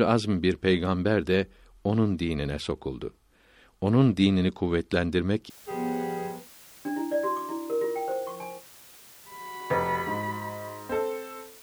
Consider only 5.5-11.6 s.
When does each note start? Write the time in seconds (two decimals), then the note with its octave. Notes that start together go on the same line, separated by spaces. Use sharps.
5.67 F3 G3 B3 G#4
6.85 D4
6.96 E4
7.11 D5
7.23 F#4
7.36 D6
7.49 E4
7.70 A#4
7.81 F4
7.96 G5
8.08 C5
8.27 C#6
8.40 G#5
9.30 F#4 B5
9.70 F1 B4
10.07 G#2
10.89 C4 A4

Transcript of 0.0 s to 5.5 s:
azm bir peygamber de onun dinine sokuldu. Onun dinini kuvvetlendirmek